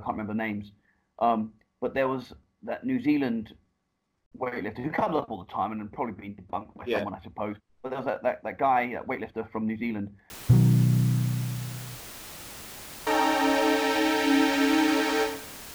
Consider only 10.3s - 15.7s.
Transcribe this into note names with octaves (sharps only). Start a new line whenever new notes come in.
B2 D#3 F#3
C#4 D#4 A4 G5 A#5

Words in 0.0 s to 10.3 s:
I can't remember names. Um, but there was that New Zealand weightlifter who comes up all the time and had probably been debunked by Yeah. someone, I suppose. But there was that, that, that guy, that weightlifter from New Zealand,